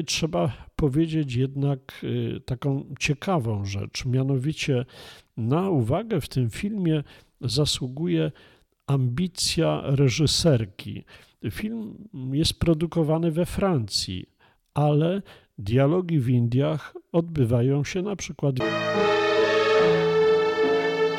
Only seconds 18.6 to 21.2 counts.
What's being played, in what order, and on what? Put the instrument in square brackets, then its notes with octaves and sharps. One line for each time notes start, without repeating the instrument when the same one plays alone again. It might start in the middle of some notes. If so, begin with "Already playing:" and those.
Already playing: [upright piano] A2 E3 [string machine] D#5
[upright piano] G#3 [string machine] A4
[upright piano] A2 [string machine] C#5
[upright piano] E2 [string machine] A4
[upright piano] F#1
C#3